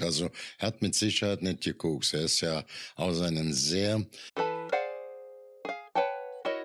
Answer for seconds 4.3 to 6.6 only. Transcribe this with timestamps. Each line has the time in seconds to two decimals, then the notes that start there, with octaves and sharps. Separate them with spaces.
4.37 E3 A4 B4 A5
4.72 G#4 C5 D5 F5 F#5
5.65 G#4 F5
5.95 B4 C#5 F#5 G5 A5
6.45 E4 F#4 A#4 C#5 D#5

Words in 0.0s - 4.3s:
Also er hat mit Sicherheit nicht geguckt. Er ist ja aus einem sehr